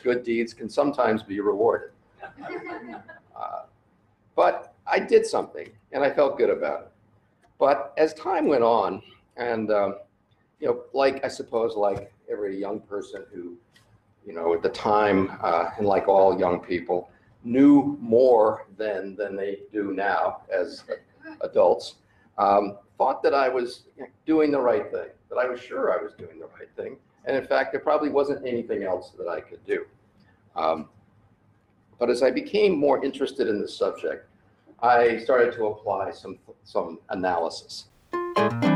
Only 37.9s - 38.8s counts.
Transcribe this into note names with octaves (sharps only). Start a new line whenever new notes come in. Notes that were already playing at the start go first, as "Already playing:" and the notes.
F4
A2 G#3 A3 G#4 D5 C6
A#2
E3 G3 C4 D4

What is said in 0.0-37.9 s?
good deeds can sometimes be rewarded. Uh, but I did something, and I felt good about it. But as time went on, and um, you know, like I suppose, like every young person who, you know, at the time, uh, and like all young people, knew more than than they do now as adults. Um, thought that I was doing the right thing, that I was sure I was doing the right thing, and in fact, there probably wasn't anything else that I could do. Um, but as I became more interested in the subject, I started to apply some, some analysis,